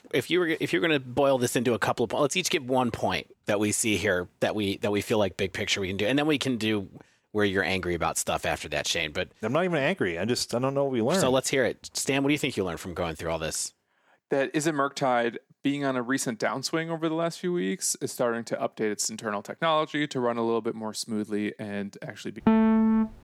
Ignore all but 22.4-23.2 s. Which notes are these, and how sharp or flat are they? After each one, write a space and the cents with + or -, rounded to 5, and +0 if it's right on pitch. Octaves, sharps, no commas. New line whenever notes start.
A3 +10